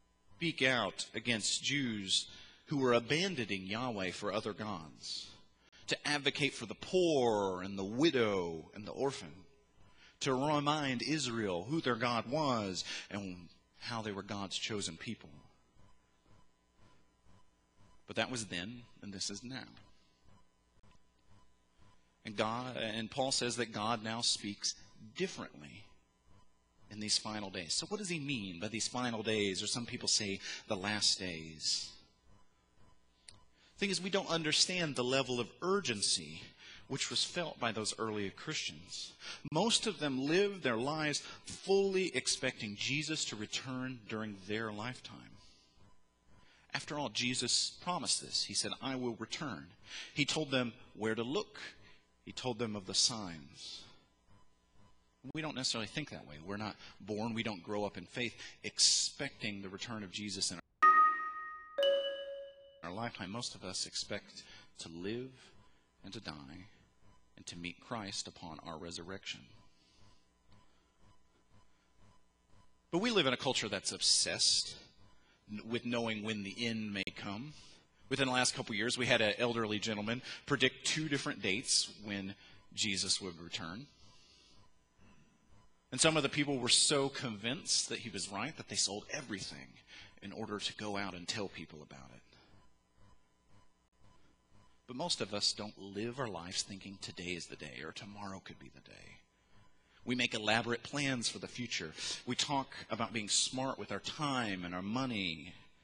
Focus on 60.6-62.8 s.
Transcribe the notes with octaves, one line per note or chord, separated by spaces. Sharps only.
D#6 A#6
C#5 F#7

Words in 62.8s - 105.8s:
our lifetime. Most of us expect to live and to die and to meet Christ upon our resurrection. But we live in a culture that's obsessed with knowing when the end may come. Within the last couple years, we had an elderly gentleman predict two different dates when Jesus would return. And some of the people were so convinced that he was right that they sold everything in order to go out and tell people about it. But most of us don't live our lives thinking today is the day or tomorrow could be the day. We make elaborate plans for the future. We talk about being smart with our time and our money